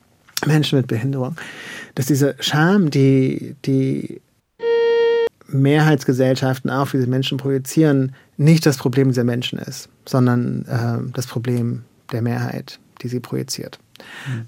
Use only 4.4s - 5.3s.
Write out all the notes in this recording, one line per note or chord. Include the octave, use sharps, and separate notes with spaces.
A#4